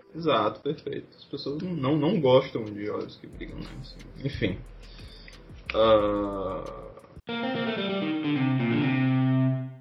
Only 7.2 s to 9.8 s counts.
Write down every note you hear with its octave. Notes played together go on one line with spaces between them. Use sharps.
A#3
C4
A#3
A3
G3
G3
D#3
D3
C3
A#2
D3
C3